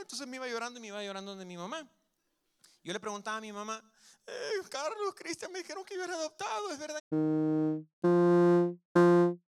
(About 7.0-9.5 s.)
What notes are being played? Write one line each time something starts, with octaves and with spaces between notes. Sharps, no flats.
D#3
F3
F3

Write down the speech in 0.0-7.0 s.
Entonces me iba llorando y me iba llorando de mi mamá. Yo le preguntaba a mi mamá, eh, Carlos, Cristian, me dijeron que yo era adoptado, ¿es verdad?